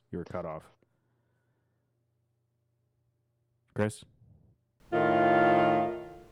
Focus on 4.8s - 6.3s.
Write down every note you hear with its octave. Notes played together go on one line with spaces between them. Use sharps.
A2 D#3 F4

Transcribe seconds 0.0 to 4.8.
You were cut off. Chris.